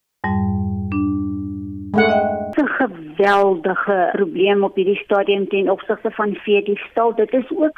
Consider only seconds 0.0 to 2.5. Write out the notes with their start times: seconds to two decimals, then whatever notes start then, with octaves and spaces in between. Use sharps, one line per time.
0.24 F2 G#2 G3
0.92 D4
1.94 G#3 A3 F#5
2.09 D#5 E5 G5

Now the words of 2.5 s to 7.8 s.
'n geweldige probleem op hierdie stadium ten opsigte van vee diefstal. Dit is ook